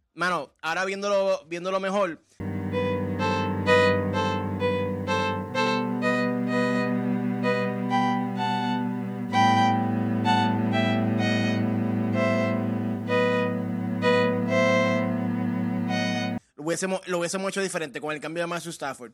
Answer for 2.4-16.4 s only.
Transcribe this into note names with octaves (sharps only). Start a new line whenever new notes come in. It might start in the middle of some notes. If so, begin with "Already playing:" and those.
Already playing: G2 D#3 F#3 B3
B4
A4 C5
B4 D#5
A4 C5
B4
A4 C5
B2 G3 B3 A4 C5
B4 D#5
B4 D#5
B4 D#5
G5 B5
F#5 A5
A2 G3 B3 G5 B5
F#5 A5
E5 G5
D#5 F#5
C5 E5
A2 F#3 B3 B4 D#5
B4 D#5
C5 E5
D#5 F#5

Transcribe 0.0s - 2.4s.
Mano, ahora viéndolo, viéndolo mejor,